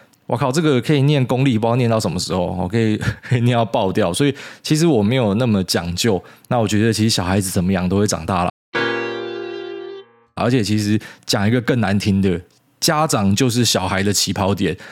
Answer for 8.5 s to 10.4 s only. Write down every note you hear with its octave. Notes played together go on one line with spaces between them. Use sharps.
A#2 C#4 F4 G4 A#4 B4 C#5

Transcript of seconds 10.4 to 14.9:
而且其实讲一个更难听的，家长就是小孩的起跑点。